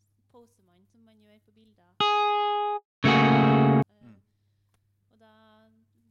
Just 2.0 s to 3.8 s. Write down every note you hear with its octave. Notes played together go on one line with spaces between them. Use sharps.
G#4
C#3 A3 A#3 F#4 G#4